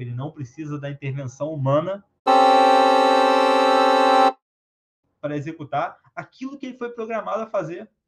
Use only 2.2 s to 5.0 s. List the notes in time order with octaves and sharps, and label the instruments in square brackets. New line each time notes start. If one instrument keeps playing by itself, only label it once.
[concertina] C4 C#4 G4 A4 C5 E6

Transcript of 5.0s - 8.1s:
para executar aquilo que ele foi programado a fazer.